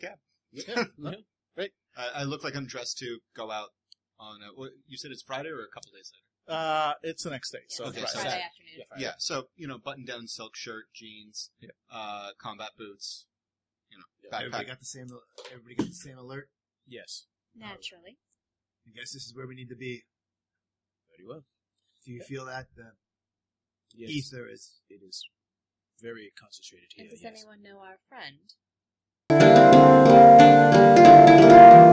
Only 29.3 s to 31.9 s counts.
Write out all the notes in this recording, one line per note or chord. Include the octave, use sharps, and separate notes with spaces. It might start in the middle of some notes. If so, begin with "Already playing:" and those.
Already playing: D3 E4
G3 A#3 D4
C4
D3 C4
G3 A#3
D3 D4
G3 A#3
F4
D3 E4
E4
G3 A#3
F4
E3